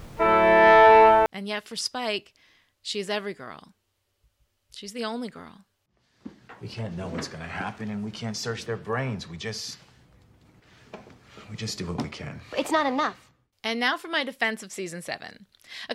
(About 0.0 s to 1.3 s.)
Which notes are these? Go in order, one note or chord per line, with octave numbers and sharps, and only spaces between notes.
A2 F#3 A3 E4 A4
A2 A3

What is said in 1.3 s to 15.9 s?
and yet for Spike, she's every girl. She's the only girl. We can't know what's gonna happen, and we can't search their brains. We just. We just do what we can. It's not enough. And now for my defense of season 7. A